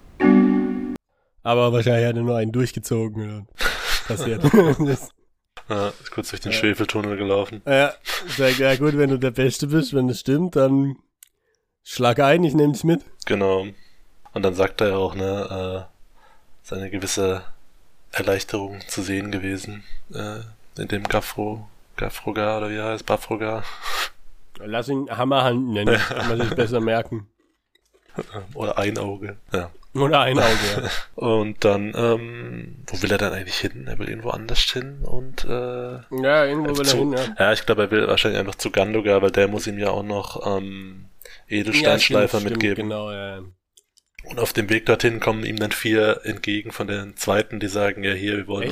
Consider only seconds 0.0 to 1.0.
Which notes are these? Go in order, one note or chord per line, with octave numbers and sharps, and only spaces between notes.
G3 B3 C4 D4 F#4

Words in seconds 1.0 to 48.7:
Aber wahrscheinlich hat er nur einen durchgezogen. Passiert. ja, ist kurz durch den ja. Schwefeltunnel gelaufen. Ja, sag, ja gut, wenn du der Beste bist, wenn das stimmt, dann schlag ein, ich nehme dich mit. Genau. Und dann sagt er ja auch, ne, äh, seine gewisse Erleichterung zu sehen gewesen, äh, in dem Gaffro, Gaffrogar oder wie heißt, Baffrogar. Lass ihn Hammerhand nennen, kann man sich besser merken. Oder ein Auge, ja. Oder ein Auge, ja. Und dann, ähm, wo will er dann eigentlich hin? Er will irgendwo anders hin und, äh, Ja, irgendwo will er hin, ja. Ja, ich glaube, er will wahrscheinlich einfach zu Gandogar, weil der muss ihm ja auch noch, ähm, Edelsteinschleifer ja, mitgeben. genau, ja. Und auf dem Weg dorthin kommen ihm dann vier entgegen von den zweiten, die sagen, ja, hier, wir wollen Echt?